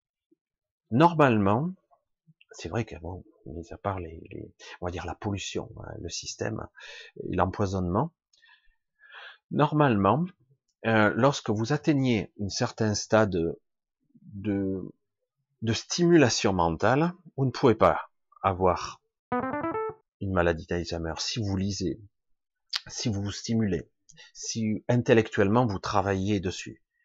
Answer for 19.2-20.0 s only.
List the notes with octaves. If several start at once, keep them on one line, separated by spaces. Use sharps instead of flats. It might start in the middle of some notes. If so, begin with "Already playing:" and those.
B3
C4
D4
E4
A4